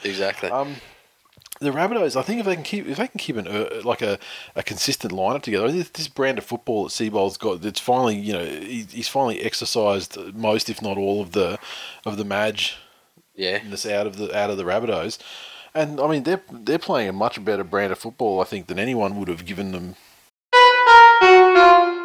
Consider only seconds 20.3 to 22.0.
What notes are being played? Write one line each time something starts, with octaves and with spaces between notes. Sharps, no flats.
B4
A#4
F#4
F4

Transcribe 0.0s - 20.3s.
Exactly. Um, the Rabbitohs, I think if they can keep if they can keep an uh, like a, a consistent lineup together, this, this brand of football that Seibold's got, it's finally you know he, he's finally exercised most, if not all, of the of the Madge yeah. this out of the out of the Rabbitohs, and I mean they're they're playing a much better brand of football, I think, than anyone would have given them